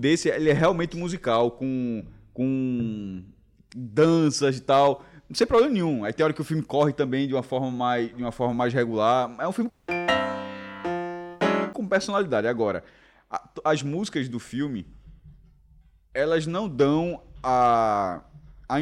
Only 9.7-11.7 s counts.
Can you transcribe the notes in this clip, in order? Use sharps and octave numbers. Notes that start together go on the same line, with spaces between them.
F3 D7
G2 C4 E5 A#6 F7
F3
F#3 G#3 C#4 D4 E4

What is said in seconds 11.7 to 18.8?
com personalidade. Agora, a- as músicas do filme elas não dão a a